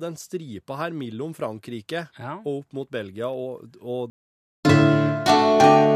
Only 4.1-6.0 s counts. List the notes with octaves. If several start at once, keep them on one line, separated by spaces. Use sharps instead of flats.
A2 D3 F4 E5
A3 D4 F#4 F#5
D3 D#5 G5 D6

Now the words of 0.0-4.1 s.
den stripa her mellom Frankrike Ja. og opp mot Belgia og, og